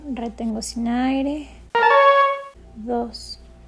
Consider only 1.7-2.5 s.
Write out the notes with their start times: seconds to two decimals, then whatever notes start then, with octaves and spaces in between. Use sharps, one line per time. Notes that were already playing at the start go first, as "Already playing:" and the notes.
1.75 A#4
1.83 A5
1.90 C#5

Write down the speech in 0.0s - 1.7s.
Retengo sin aire.